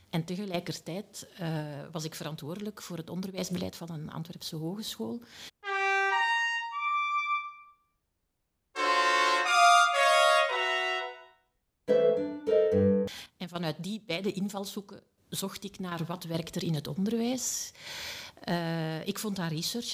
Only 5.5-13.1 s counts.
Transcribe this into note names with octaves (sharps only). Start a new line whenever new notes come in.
G4
A#5
D6
D4 F4 F#4 A4 C5 C#5
F5 D6 D#6
C#5 D#5 F5
F#4 B4 E5 A#5
E3 A3 A4 B4 C5 E5
D4
A4 A#4 C5 D#5
G2